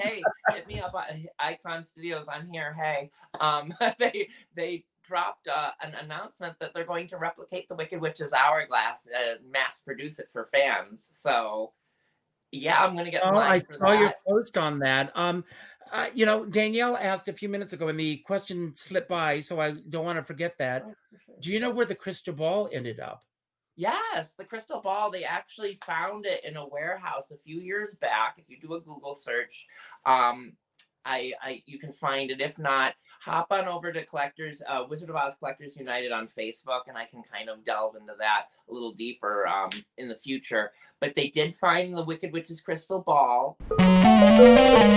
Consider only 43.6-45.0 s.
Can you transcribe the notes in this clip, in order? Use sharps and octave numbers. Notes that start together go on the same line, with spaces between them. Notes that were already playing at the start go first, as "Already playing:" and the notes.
A4
F#3
F#4
A3 F#5
G#3 D5
A3
A#3 B4
C4 D5
A3 A#4
G#3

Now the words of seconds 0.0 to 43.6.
Hey, hit me up Icon Studios. I'm here. Hey. Um they they dropped uh, an announcement that they're going to replicate the Wicked Witch's hourglass and mass produce it for fans. So yeah, I'm going to get. Oh, I saw that. your post on that. Um, uh, you know, Danielle asked a few minutes ago, and the question slipped by, so I don't want to forget that. Oh, sure. Do you know where the crystal ball ended up? Yes, the crystal ball. They actually found it in a warehouse a few years back. If you do a Google search, um, I, I you can find it. If not, hop on over to Collectors uh, Wizard of Oz Collectors United on Facebook, and I can kind of delve into that a little deeper um, in the future. But they did find the Wicked Witch's crystal ball.